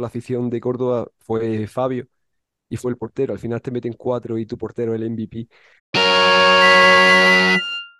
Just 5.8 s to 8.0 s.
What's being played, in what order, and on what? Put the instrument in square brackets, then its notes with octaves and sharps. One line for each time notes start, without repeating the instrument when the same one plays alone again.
[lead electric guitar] F#3 A#4 [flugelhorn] C#5 [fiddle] F6
[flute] B6